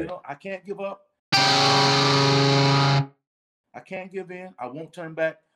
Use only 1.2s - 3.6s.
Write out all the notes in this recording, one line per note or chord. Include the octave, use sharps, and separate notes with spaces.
C#3 G4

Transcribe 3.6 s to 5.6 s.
I can't give in. I won't turn back.